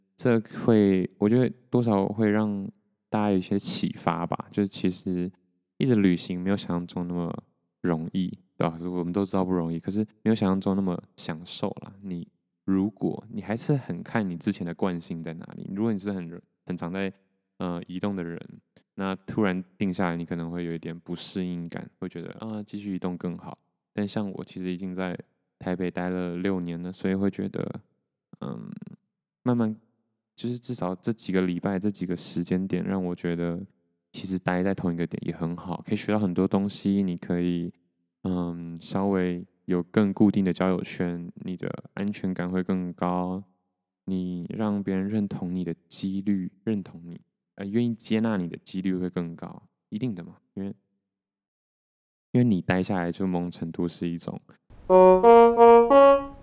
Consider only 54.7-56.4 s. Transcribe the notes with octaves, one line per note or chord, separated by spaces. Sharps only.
F#3
A#3
A#3
C#4